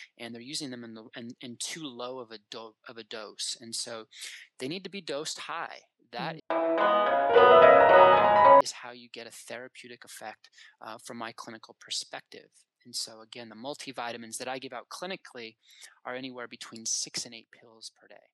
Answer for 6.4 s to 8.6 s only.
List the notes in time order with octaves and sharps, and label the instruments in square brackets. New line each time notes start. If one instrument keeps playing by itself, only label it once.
[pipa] E3
G#3 B3
C#3
[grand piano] A#4
[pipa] F#3 B3 [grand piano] B4
[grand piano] E5
[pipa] C#3 [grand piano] D#5
[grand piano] A#5
[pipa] F#3 B3
[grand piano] G#5
[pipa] G#3 [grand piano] G#5
[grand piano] A#5
B5
[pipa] C#4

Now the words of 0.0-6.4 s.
and they're using them in, the, in, in too low of a, do, of a dose and so they need to be dosed high That mm.